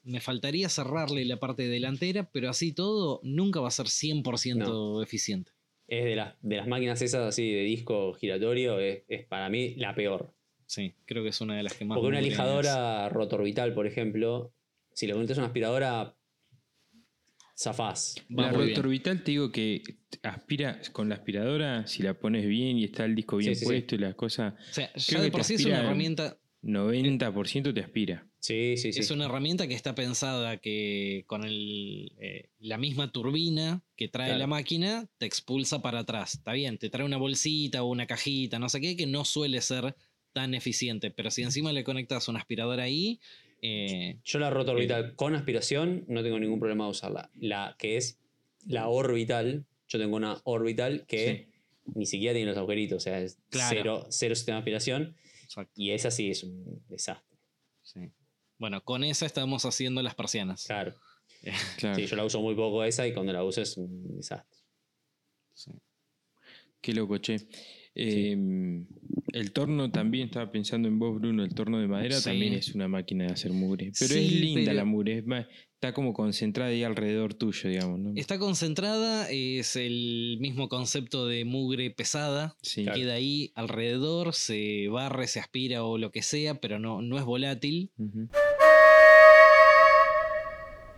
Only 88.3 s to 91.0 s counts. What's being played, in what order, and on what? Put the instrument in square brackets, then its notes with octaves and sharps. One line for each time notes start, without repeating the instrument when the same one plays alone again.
[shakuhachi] D5
[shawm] C#5 [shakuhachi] D#5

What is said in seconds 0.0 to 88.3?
Me faltaría cerrarle la parte delantera, pero así todo nunca va a ser 100% eficiente. es de las, de las máquinas esas así de disco giratorio, es, es para mí la peor. Sí, creo que es una de las que más. Porque una lijadora rotorbital, por ejemplo, si le conectas una aspiradora, zafás. Va la rotorbital te digo que aspira con la aspiradora, si la pones bien y está el disco bien Sí, sí, sí. puesto y las cosas. O sea, ya Creo de que por sí es una herramienta. 90% te aspira. Sí, sí, sí. Es una herramienta que está pensada que con el, eh, la misma turbina que trae Claro. la máquina te expulsa para atrás. Está bien, te trae una bolsita o una cajita, no sé qué, que no suele ser tan eficiente. Pero si encima le conectas una aspiradora ahí, eh, Yo la rotorbital con aspiración no tengo ningún problema de usarla. La que es la orbital, yo tengo una orbital que ni siquiera tiene los agujeritos, o sea, es Claro. cero, cero sistema de aspiración. exacto, Y esa sí es un desastre. sí. Bueno, con esa estamos haciendo las persianas. Claro. Claro. Sí, yo la uso muy poco esa y cuando la uso es un desastre. Sí. Qué loco, che. Eh, el torno también, estaba pensando en vos, Bruno, el torno de madera Sí. también es una máquina de hacer mugre. Pero Sí, es linda pero- la mugre, es más- está como concentrada ahí alrededor tuyo, digamos, ¿no? Está concentrada, es el mismo concepto de mugre pesada. Sí. Claro. Queda ahí alrededor, se barre, se aspira o lo que sea, pero no, no es volátil.